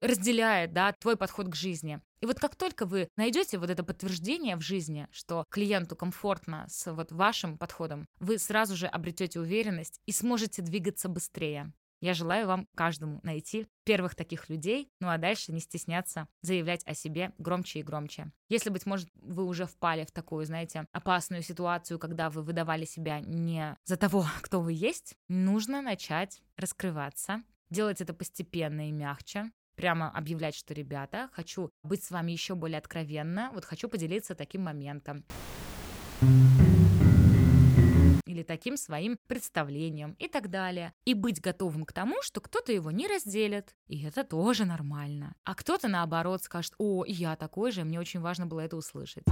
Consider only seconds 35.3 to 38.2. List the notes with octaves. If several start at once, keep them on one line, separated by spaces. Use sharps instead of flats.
C3
D2 G2 E3 F#3
F1 A#1 E2 G2
E2 C3
F2 B2 F3
E2 C#3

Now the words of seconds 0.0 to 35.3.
разделяет, да, твой подход к жизни. И вот как только вы найдете вот это подтверждение в жизни, что клиенту комфортно с вот вашим подходом, вы сразу же обретете уверенность и сможете двигаться быстрее. Я желаю вам каждому найти первых таких людей, ну а дальше не стесняться заявлять о себе громче и громче. Если, быть может, вы уже впали в такую, знаете, опасную ситуацию, когда вы выдавали себя не за того, кто вы есть, нужно начать раскрываться, делать это постепенно и мягче, прямо объявлять, что, ребята, хочу быть с вами еще более откровенно, вот хочу поделиться таким моментом